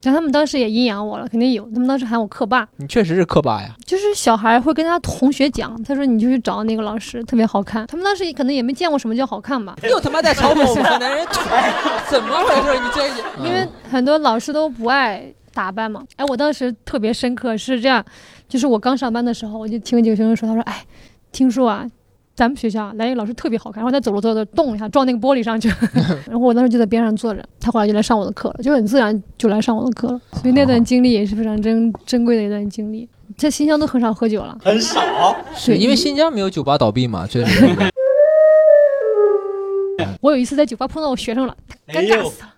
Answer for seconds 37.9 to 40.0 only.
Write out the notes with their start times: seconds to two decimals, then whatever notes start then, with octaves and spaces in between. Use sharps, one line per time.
37.97 C5
38.07 C#5
38.15 D5
38.25 D#5
38.66 D5
38.86 C#5
39.01 A4
39.14 G#4
39.26 G4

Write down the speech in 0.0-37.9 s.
像他们当时也阴阳我了，肯定有。他们当时喊我课霸。你确实是课霸呀。就是小孩会跟他同学讲，他说你就去找那个老师，特别好看。他们当时可能也没见过什么叫好看吧。又他妈在嘲讽我们男人，怎么回事？你这……因为很多老师都不爱打扮嘛。哎，我当时特别深刻是这样，就是我刚上班的时候，我就听几个学生说，他说：“哎，听说啊。”咱们学校来一个老师特别好看，然后他走路走走动一下撞那个玻璃上去，然后我当时就在边上坐着，他后来就来上我的课了，就很自然就来上我的课了，所以那段经历也是非常珍珍贵的一段经历。在新疆都很少喝酒了，很少，是因为新疆没有酒吧倒闭嘛？确实。